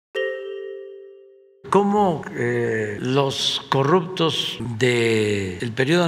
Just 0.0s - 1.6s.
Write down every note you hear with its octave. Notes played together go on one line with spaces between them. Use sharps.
G4 A4 C5 A#6 F7 G7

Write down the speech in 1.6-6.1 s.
cómo eh, los corruptos del periodo